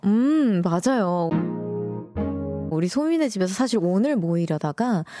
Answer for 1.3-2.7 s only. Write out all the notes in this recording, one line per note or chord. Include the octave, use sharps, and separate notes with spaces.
A#2 F3 G#3 D#4
F2 D#3 G#3 C#4